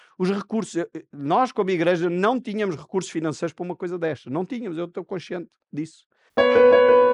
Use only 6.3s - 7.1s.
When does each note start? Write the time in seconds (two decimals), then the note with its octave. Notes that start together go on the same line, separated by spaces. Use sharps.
6.37 B3 C#5
6.55 B3 B4
6.71 B3 C#5
6.88 B4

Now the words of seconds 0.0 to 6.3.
os recursos. Nós, como igreja, não tínhamos recursos financeiros para uma coisa desta. Não tínhamos, eu estou consciente disso